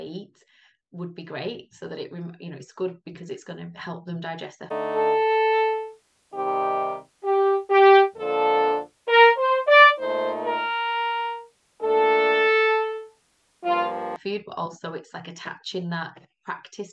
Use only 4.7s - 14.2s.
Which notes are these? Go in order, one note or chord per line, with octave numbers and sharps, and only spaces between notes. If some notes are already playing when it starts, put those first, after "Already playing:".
Already playing: D3 A3 D#4
A4
C3 D#3 G3 C4 D#4 G4
G4
G4
F2 D3 F3 A#3 D4 A4
A#4
C5
D5
A#2 A3 D#4 C5
A#4
A#2 A3 D4 A4
G2 F3 A#3 F4